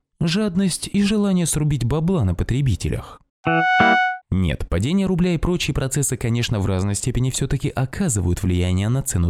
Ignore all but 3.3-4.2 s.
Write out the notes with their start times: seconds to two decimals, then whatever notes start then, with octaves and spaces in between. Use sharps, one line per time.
3.47 E3 F#5
3.80 G3 A#3 E4